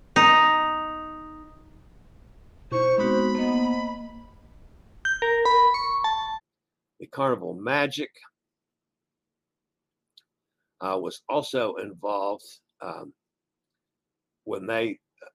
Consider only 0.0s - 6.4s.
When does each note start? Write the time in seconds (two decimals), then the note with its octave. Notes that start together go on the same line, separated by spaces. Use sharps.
0.16 D#4
2.72 B2 D#4 E4 C5 C#6
2.98 G#3 B3 C4 D#4 F#4 B5
3.35 A#3 B3 C5 D#5
5.05 G6
5.22 A#4
5.45 B5
5.74 C#6
6.04 A5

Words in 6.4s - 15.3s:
The Carnival Magic uh, was also involved um, when they